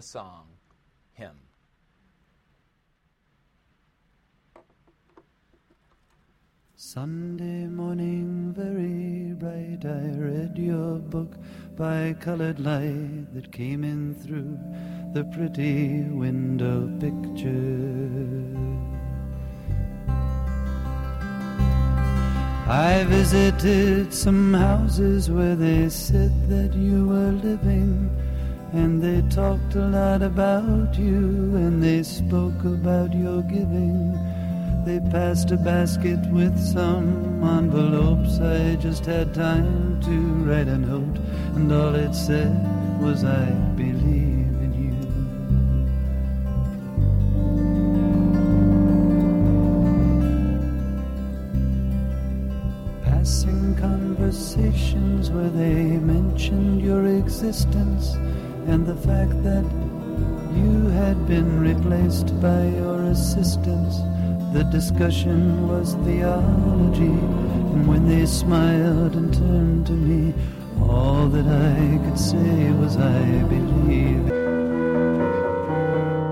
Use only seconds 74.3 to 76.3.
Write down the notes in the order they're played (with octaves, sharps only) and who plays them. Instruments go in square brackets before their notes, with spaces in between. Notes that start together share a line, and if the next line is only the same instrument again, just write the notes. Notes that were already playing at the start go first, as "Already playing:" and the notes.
Already playing: [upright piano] E2 [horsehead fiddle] B4
[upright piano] E2
[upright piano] E3 [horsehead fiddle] B4
[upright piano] E2
[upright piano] F#2 [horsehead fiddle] B4
[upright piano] F#2
[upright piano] D#3 [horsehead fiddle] B4
[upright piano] D#3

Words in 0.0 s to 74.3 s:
song, Hymn. Sunday morning, very bright, I read your book by colored light that came in through the pretty window picture. I visited some houses where they said that you were living, and they talked a lot about you, and they spoke about your giving. They passed a basket with some envelopes. I just had time to write a note, and all it said was, I believe. In you. Passing conversations where they mentioned your existence and the fact that you had been replaced by your assistants. The discussion was theology, and when they smiled and turned to me, all that I could say was, I believe